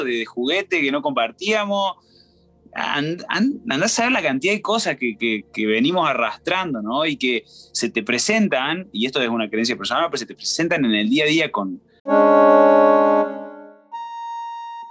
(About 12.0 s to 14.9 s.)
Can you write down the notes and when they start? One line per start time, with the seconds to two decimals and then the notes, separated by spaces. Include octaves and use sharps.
12.08 G#3 C#4 D4 C#5
13.94 A#5